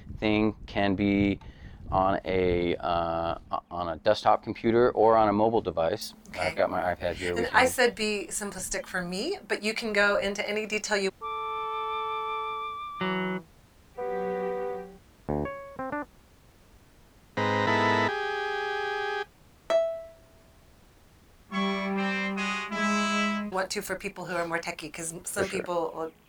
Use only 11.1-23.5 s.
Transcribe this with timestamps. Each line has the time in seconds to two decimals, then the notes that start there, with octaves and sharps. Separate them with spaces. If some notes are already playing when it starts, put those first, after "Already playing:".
11.22 A4 D6
13.01 E3 F#3
13.98 F#3 B3 G4
15.29 D2
15.45 C#5
15.79 C4
15.92 D4
17.37 G#2 C4 B4 A#5
17.67 G#2 B3 E4 A4 A#4 B5
18.08 G4 G#4
19.70 E5
21.52 G3 E4 C#6
21.96 C4
22.35 G#3 F#4 D#6
22.70 G#3 E4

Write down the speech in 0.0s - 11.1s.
thing can be on a uh, on a desktop computer or on a mobile device. Okay. I've got my iPad here. And I said be simplistic for me, but you can go into any detail you